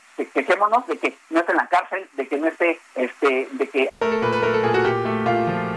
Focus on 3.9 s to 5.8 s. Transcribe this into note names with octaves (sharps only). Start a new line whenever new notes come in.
A3 A#4
A4
A#2 B4
B4
A3 A#4
A4
A#2 G#4
F#4
A#2 G4
A3
A#2 F4
F3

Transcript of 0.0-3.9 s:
quejémonos de que no esté en la cárcel, de que no esté, este, de que